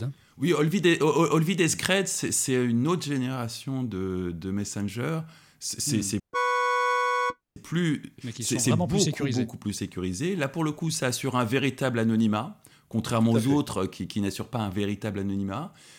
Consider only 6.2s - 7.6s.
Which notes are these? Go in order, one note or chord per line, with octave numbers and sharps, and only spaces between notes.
B4 C#6